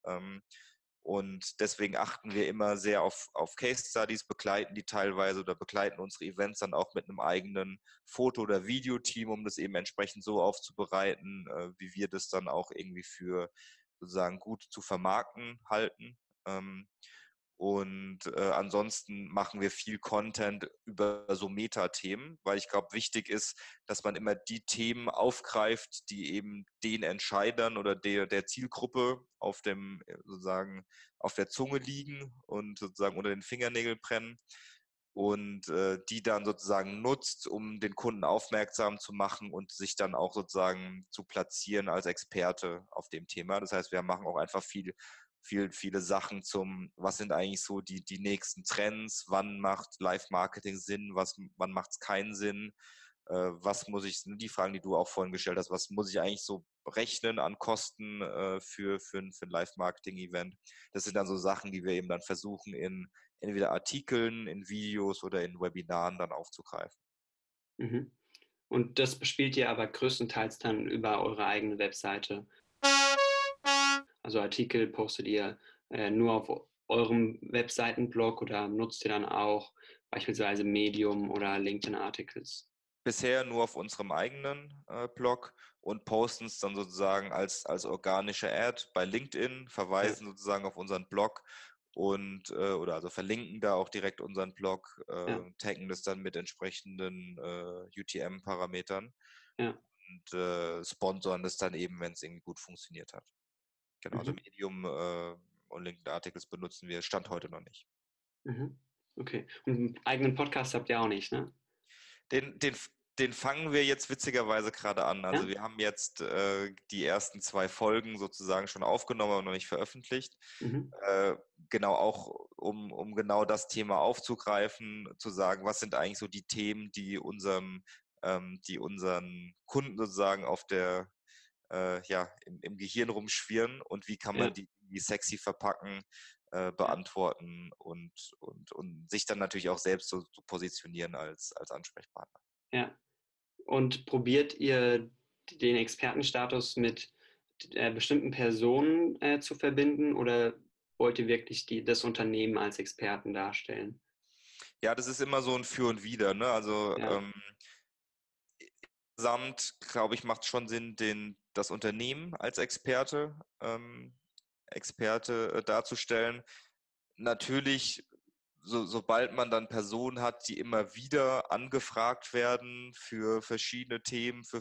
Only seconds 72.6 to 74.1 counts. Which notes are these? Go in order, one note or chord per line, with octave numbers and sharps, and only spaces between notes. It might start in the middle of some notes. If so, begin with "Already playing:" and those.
C#4
C#5
C#4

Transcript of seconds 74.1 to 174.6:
Also Artikel postet ihr äh, nur auf eurem Webseitenblog oder nutzt ihr dann auch beispielsweise Medium oder LinkedIn Articles? Bisher nur auf unserem eigenen äh, Blog und posten es dann sozusagen als, als organische Ad bei LinkedIn, verweisen ja. sozusagen auf unseren Blog und äh, oder also verlinken da auch direkt unseren Blog, äh, ja. taggen das dann mit entsprechenden äh, UTM-Parametern ja. und äh, sponsern das dann eben, wenn es irgendwie gut funktioniert hat. Genau, also mhm. also Medium und LinkedIn-Artikels benutzen wir Stand heute noch nicht. Mhm. Okay. Und einen eigenen Podcast habt ihr auch nicht, ne? Den, den, den fangen wir jetzt witzigerweise gerade an. Also ja? wir haben jetzt äh, die ersten zwei Folgen sozusagen schon aufgenommen, aber noch nicht veröffentlicht. Mhm. Äh, genau auch, um, um genau das Thema aufzugreifen, zu sagen, was sind eigentlich so die Themen, die unserem, ähm, die unseren Kunden sozusagen auf der äh, ja, im, im, Gehirn rumschwirren und wie kann man ja. die irgendwie sexy verpacken, äh, beantworten und, und, und sich dann natürlich auch selbst so, so positionieren als, als Ansprechpartner. Ja. Und probiert ihr den Expertenstatus mit äh, bestimmten Personen äh, zu verbinden oder wollt ihr wirklich die, das Unternehmen als Experten darstellen? Ja, das ist immer so ein Für und Wider. Ne? Also ja. ähm, insgesamt, glaube ich, macht es schon Sinn, den, das Unternehmen als Experte ähm, Experte äh, darzustellen. Natürlich so, sobald man dann Personen hat, die immer wieder angefragt werden für verschiedene Themen, für